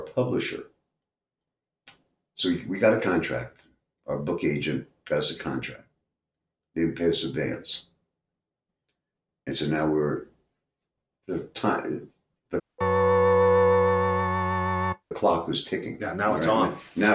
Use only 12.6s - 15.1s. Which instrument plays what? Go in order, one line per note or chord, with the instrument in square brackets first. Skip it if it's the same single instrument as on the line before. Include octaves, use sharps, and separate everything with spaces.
[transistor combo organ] F#2 C#5 A5 [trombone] B4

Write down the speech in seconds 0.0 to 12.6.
publisher. So we, we got a contract. Our book agent got us a contract. They didn't pay us advance. And so now we're the time the